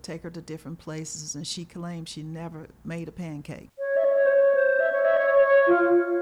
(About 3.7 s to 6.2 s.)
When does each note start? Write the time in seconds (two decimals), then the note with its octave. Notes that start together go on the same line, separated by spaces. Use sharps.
3.79 C#5
3.97 E5
4.04 C#5
4.26 C5
4.30 C#5
4.55 C5
4.80 E5
4.92 C#5
5.05 E5
5.17 C#5
5.31 C#5
5.43 C#5
5.67 F4